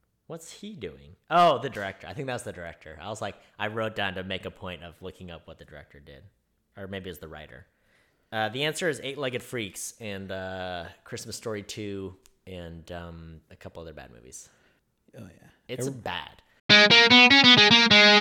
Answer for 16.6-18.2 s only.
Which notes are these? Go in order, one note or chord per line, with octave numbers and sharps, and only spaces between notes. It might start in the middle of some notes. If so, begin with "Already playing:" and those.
G#3
A#3
B3
C#4
B3
G#3
A#3
G#3